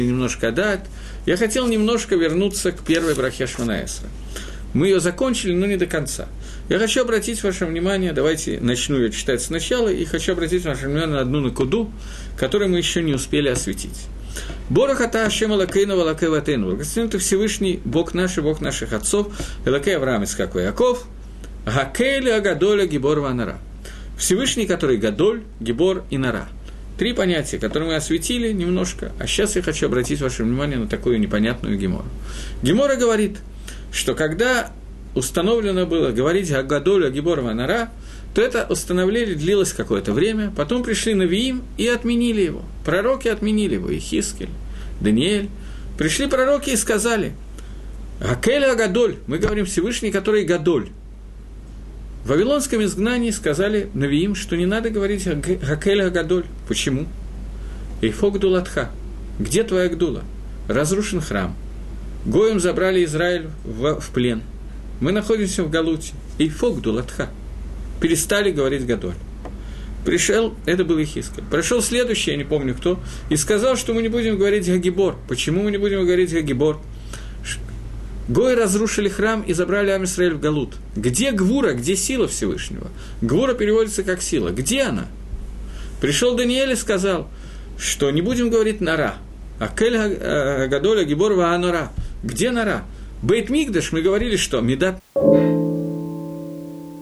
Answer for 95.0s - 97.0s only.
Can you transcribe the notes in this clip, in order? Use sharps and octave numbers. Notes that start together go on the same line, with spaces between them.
C#5
E3 A3 D4 C5